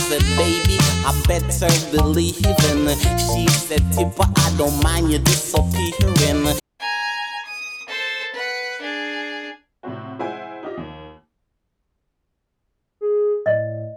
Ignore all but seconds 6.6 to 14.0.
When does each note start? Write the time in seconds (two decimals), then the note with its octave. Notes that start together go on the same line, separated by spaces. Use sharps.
6.80 G#5 A#5
7.45 D#6
7.88 A4 C5
8.33 B4 F#5
8.81 D4 G#4
9.83 A2 C3 C4 F#4
10.19 G#3 E4 C5 F#5 G#5
10.63 D#4 F4 G4 D#5
10.77 D#2
13.01 G#4
13.46 A2 D5 D#5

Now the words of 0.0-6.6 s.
said, baby, I better believe in. She said, Tippa, I don't mind you disappearing.